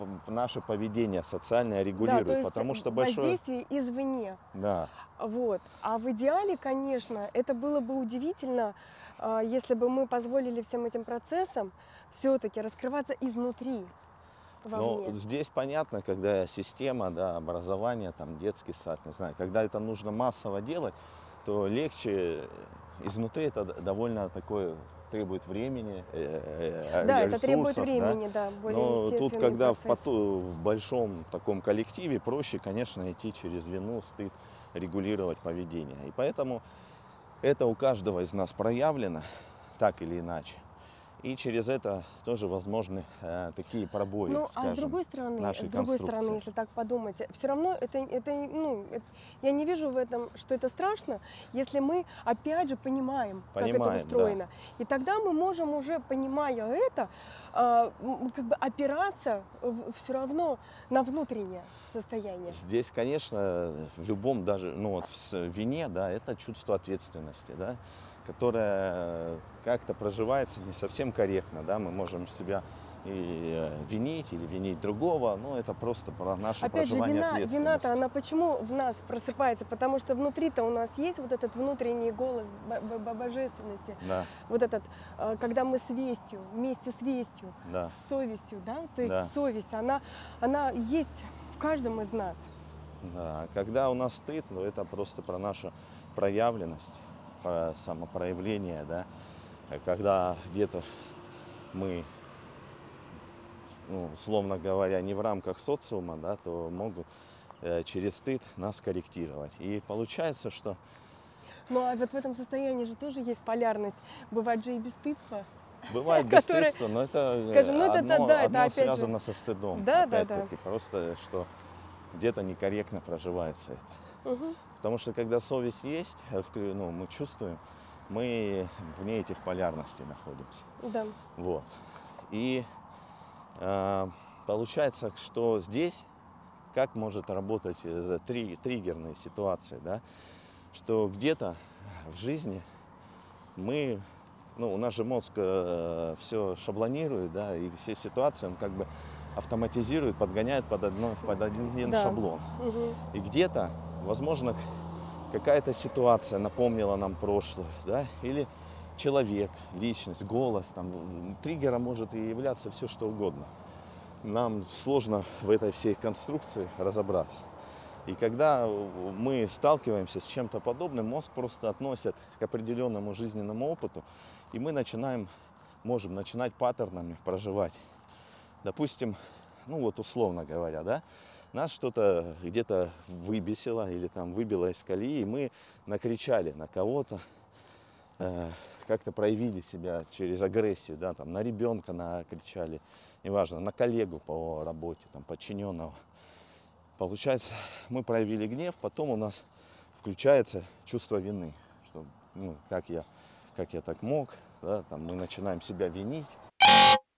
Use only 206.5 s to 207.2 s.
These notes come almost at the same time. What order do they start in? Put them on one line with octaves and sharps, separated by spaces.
G5 G#5 C5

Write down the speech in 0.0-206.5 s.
п- наше поведение социальное Да, регулирует, то есть потому что большое, воздействие извне. да, Вот. А в идеале, конечно, это было бы удивительно, а, если бы мы позволили всем этим процессам все-таки раскрываться изнутри. Но здесь понятно, когда система, да, образование, там, детский сад, не знаю, когда это нужно массово делать, то легче изнутри это довольно такое требует времени, э, э, Да, это требует ресурсов, да. времени, да, более Но тут, когда в, поту- в большом таком коллективе, проще, конечно, идти через вину, стыд, регулировать поведение. И поэтому это у каждого из нас проявлено, так или иначе. И через это тоже возможны э, такие пробои, Ну, а скажем, с другой стороны, нашей с другой стороны, если так подумать, все равно это, это, ну, это- я не вижу в этом, что это страшно, если мы опять же понимаем, как Понимаем, это да. устроено. И тогда мы можем уже, понимая это, а, м, как бы опираться все равно на внутреннее состояние. Здесь, конечно, в любом даже, ну вот в вине, да, это чувство ответственности, да, которое как-то проживается не совсем корректно, да, мы можем себя и э, винить или винить другого, но это просто про наше Опять же, проживание вина, ответственности. вина-то, она почему в нас просыпается? Потому что внутри-то у нас есть вот этот внутренний голос бо- бо- божественности, Да, вот этот, э, когда мы с вестью, вместе с вестью, да. с совестью, да, то есть Да. совесть, она, она есть в каждом из нас. Да, когда у нас стыд, ну это просто про нашу проявленность, про самопроявление, да. Когда где-то мы, ну, условно говоря, не в рамках социума, да, то могут э, через стыд нас корректировать. И получается, что Ну а вот в этом состоянии же тоже есть полярность. Бывает же и бесстыдство. бывает бесстыдство, но это, э, скажем, ну это- одно, да, это одно опять же- связано со стыдом. Да, да, да. Просто, что где-то некорректно проживается это. Мгм. Потому что когда совесть есть, э, ну, мы чувствуем, мы вне этих полярностей находимся. Да. Вот. И э, получается, что здесь как может работать э, три, триггерные ситуации, да? Что где-то в жизни мы, ну, у нас же мозг все шаблонирует, да, и все ситуации он как бы автоматизирует, подгоняет под, одно, под один Да. шаблон. Мгм. И где-то, возможно, какая-то ситуация напомнила нам прошлое, да, или человек, личность, голос, там, триггером может и являться все что угодно. Нам сложно в этой всей конструкции разобраться. И когда мы сталкиваемся с чем-то подобным, мозг просто относит к определенному жизненному опыту, и мы начинаем, можем начинать паттернами проживать. Допустим, ну вот условно говоря, да, нас что-то где-то выбесило или там выбило из колеи, и мы накричали на кого-то, э, как-то проявили себя через агрессию, да, там на ребенка накричали, неважно, на коллегу по работе, там подчиненного. Получается, мы проявили гнев, потом у нас включается чувство вины, что, ну, как я, как я так мог, да, там мы начинаем себя винить,